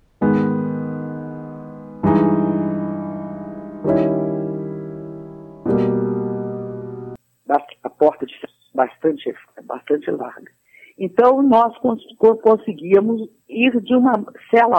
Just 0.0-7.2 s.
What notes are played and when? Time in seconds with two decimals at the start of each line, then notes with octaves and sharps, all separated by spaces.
0.21 G#2 D#3 G#3 B3
2.03 G2 E3 G#3 D#4
3.84 D#3 G3 C#4 E4
5.66 B2 G3 A#3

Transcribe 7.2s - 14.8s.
A porta de bastante, bastante larga. Então, nós conseguíamos ir de uma cela